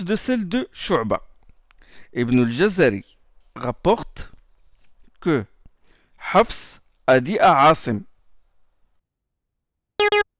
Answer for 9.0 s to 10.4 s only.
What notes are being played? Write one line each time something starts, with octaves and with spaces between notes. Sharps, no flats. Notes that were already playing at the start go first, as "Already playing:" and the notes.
G#4
G#4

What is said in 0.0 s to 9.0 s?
de celle de Shu'ba. Ibn al-Jazari rapporte que Hafs a dit à Asim